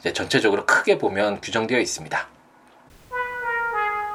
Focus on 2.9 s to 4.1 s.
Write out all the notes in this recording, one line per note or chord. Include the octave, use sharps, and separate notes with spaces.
B4
A#4
G#4